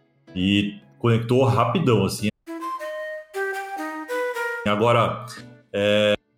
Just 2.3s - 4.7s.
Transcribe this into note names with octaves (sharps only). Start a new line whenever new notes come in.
E4
C6
D#5
G4
G5
D#4
B4
A#4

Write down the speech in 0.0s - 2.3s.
e conectou rapidão assim.